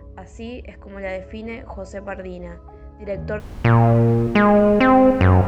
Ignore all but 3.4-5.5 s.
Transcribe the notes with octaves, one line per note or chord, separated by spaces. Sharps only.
A#2
G#3
C4
F#2